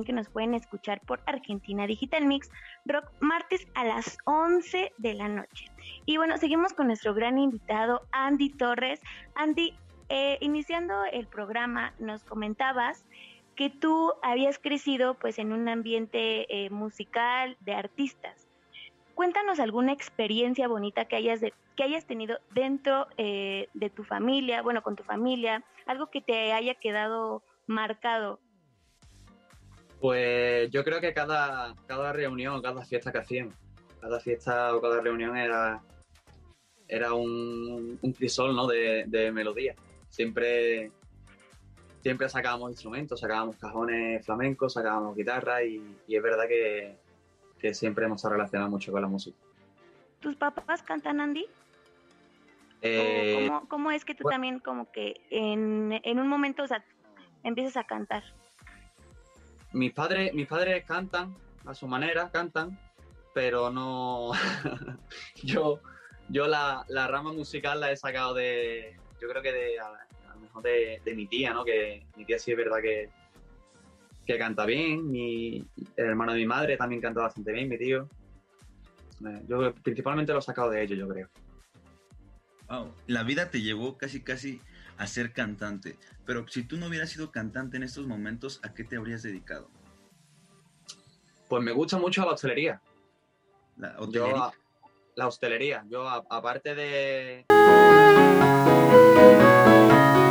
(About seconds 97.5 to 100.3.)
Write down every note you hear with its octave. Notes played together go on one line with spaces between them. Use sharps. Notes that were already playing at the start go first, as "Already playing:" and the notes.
Already playing: A2 G#4
F#3 B3 D#4
D#3
F#3 C#4
C#3
E3 B3 D#4 G#4
A2 B4
G#3 B3 D#4
B2 C#5
A3 E4
C#3 D#5
F#4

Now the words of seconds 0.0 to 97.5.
que nos pueden escuchar por Argentina Digital Mix Rock martes a las 11 de la noche. Y bueno, seguimos con nuestro gran invitado Andy Torres. Andy, eh, iniciando el programa, nos comentabas que tú habías crecido pues en un ambiente eh, musical de artistas. Cuéntanos alguna experiencia bonita que hayas, que hayas tenido dentro eh, de tu familia, bueno, con tu familia, algo que te haya quedado marcado. Pues yo creo que cada, cada reunión, cada fiesta que hacíamos, cada fiesta o cada reunión era, era un, un crisol ¿no? de, de melodía. Siempre, siempre sacábamos instrumentos, sacábamos cajones flamencos, sacábamos guitarra y es verdad que, que siempre hemos relacionado mucho con la música. ¿Tus papás cantan, Andy? Eh, ¿Cómo, cómo, es que tú bueno. también como que en, en, un momento, o sea, empiezas a cantar? Mis padres, mis padres cantan a su manera, cantan, pero no... yo yo la, la, rama musical la he sacado de, yo creo que de, a, a lo mejor de, de, mi tía, ¿no? Que mi tía sí es verdad que, que canta bien, mi el hermano de mi madre también canta bastante bien, mi tío. Eh, yo principalmente lo he sacado de ellos, yo creo. Wow, la vida te llevó casi casi a ser cantante, pero si tú no hubieras sido cantante en estos momentos, ¿a qué te habrías dedicado? Pues me gusta mucho la hostelería. La hostelería. Yo, la hostelería. Yo, a, aparte, de,